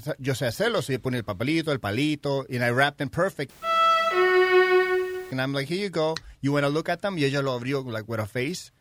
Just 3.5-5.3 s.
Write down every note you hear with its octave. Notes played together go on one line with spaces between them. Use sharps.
E5
F#4